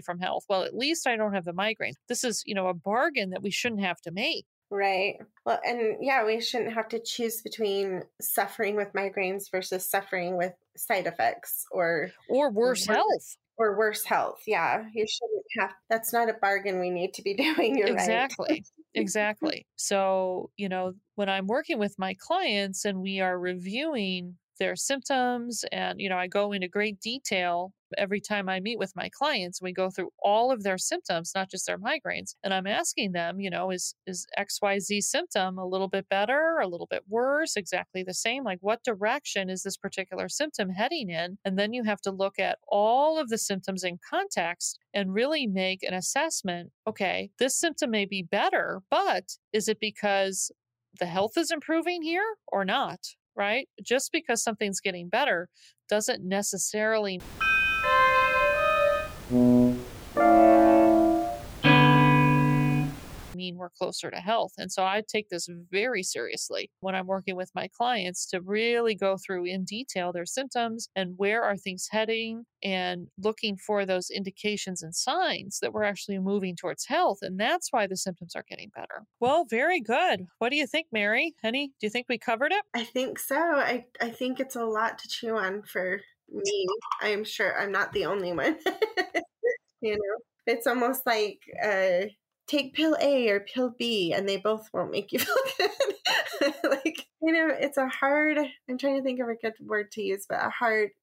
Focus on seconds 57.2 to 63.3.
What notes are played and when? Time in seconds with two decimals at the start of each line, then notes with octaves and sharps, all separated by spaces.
57.41 E6 G6 D#7
57.84 C5 D5 A6
58.55 D5 D#5
59.31 B2
60.17 A3 C#4 E4 D5 F5
61.64 D3 B3 C#4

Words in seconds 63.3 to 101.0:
mean we're closer to health. And so I take this very seriously when I'm working with my clients to really go through in detail their symptoms and where are things heading and looking for those indications and signs that we're actually moving towards health. And that's why the symptoms are getting better. Well, very good. What do you think, Mary? Honey, do you think we covered it? I think so. I, I think it's a lot to chew on for me. I'm sure I'm not the only one. You know, it's almost like uh, take pill A or pill B, and they both won't make you feel good. like, you know, it's a hard, I'm trying to think of a good word to use, but a hard,